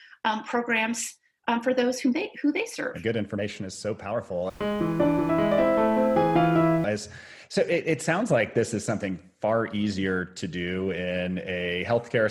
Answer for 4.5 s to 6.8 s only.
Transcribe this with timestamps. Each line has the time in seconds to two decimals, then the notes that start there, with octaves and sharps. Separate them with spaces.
4.61 G#3
4.81 E3
5.00 E3 D4 D5
5.19 E3
5.29 E4 E5
5.38 G#3
5.51 D5
5.58 C4 E4 E5
5.77 A3
5.96 C4
6.16 E3 G#4 G#5
6.35 E3 F4 F5
6.55 E3 E4 E5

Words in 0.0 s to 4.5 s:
um, programs um, for those who they who they serve. Good information is so powerful.